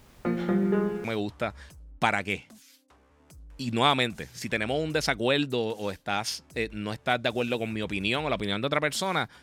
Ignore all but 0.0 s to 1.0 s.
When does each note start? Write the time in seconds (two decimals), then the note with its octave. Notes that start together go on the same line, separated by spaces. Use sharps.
0.25 F3 A#3
0.48 F3 G3
0.72 G#3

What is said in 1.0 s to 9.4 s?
me gusta. ¿Para qué? Y nuevamente, si tenemos un desacuerdo o estás, eh, no estás de acuerdo con mi opinión o la opinión de otra persona,